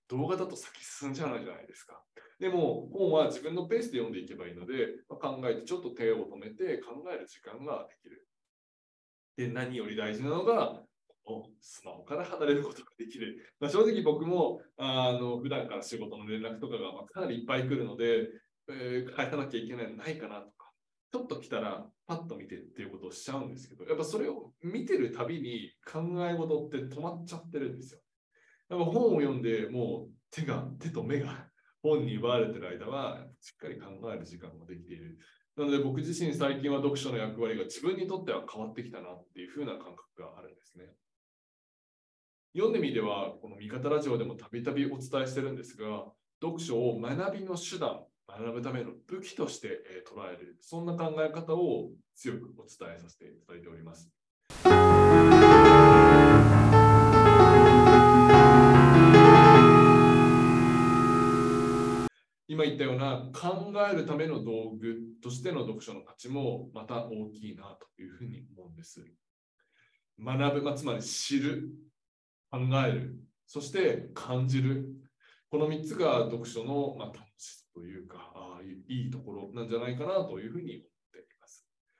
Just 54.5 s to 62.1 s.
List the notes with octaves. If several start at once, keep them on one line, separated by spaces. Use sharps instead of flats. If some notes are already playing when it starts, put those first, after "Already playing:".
F#4
F#2 G#4
F#1
E3
E3 F#4
G#4
D2 A4
G#4
D3
D2
D3
A1
A1
A1 A4
A1
E2 A4
G#4
E2
F#4
B2 G#4
G#4
B2
F#4
B2 G#4
B2
G#4
C#2 F#4
B2
C#2
E3
E3 G#4
A4
E3 G#4
A4
B2 G#4